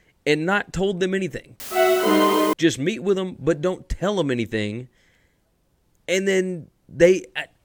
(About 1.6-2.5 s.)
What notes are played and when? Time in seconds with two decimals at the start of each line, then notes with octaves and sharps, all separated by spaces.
1.71 F#4 E5 F#5
2.01 G3 D#4 A4 B4 C6